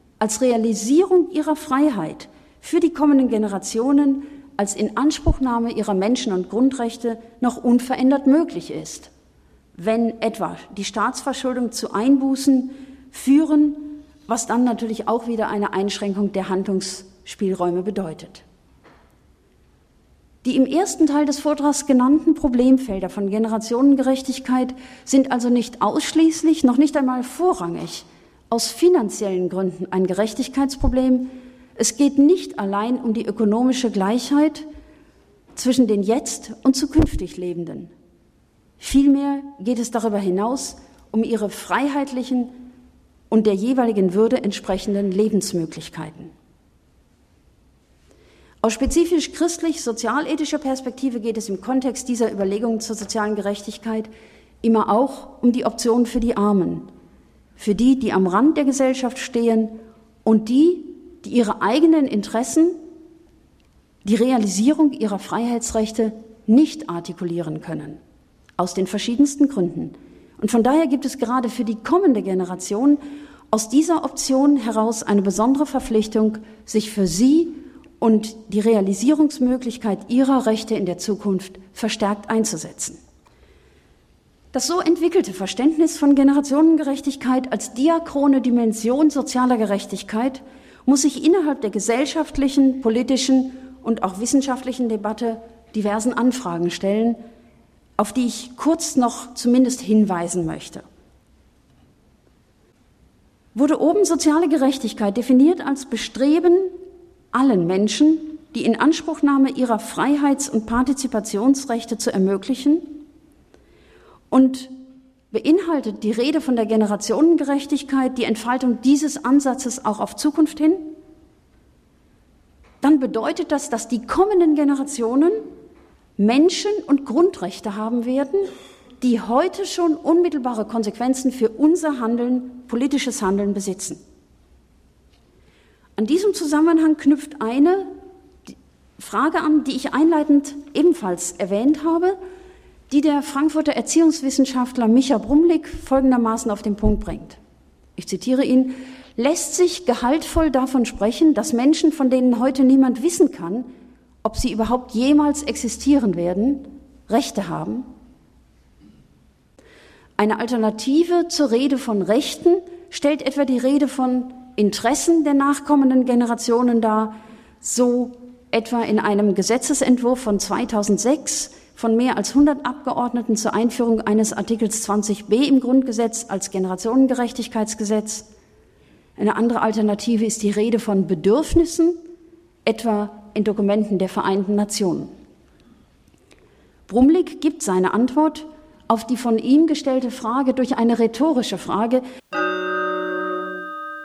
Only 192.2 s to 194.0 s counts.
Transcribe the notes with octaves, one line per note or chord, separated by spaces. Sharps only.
F#3 D#4 D5 D#6 G6